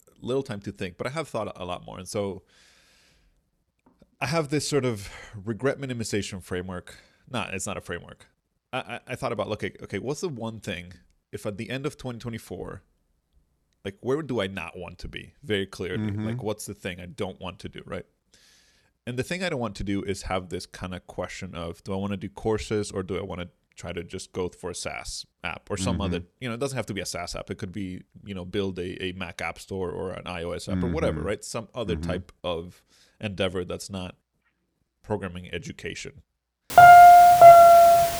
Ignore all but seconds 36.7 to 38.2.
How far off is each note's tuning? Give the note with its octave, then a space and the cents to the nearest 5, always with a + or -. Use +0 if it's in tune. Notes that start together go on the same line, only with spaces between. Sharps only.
F5 +15
F5 -35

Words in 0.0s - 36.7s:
little time to think, but I have thought a lot more. And so I have this sort of regret minimization framework. Not, it's not a framework. I, I, I thought about, okay, okay, what's the one thing if at the end of 2024, like where do I not want to be? Very clearly, like what's the thing I don't want to do, right? And the thing I don't want to do is have this kind of question of do I want to do courses or do I want to try to just go for a SaaS app or some other, mm-hmm. you know, it doesn't have to be a SaaS app. It could be, you know, build a, a Mac app store or an iOS app or whatever, mm-hmm. right? Some other mm-hmm. type of endeavor that's not programming education.